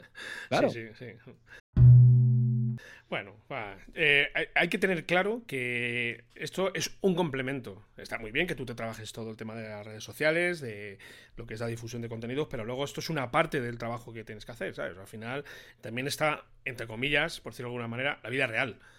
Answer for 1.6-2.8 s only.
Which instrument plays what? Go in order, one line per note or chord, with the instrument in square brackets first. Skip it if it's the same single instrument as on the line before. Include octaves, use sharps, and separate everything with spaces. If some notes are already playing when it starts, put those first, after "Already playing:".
[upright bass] B2 A3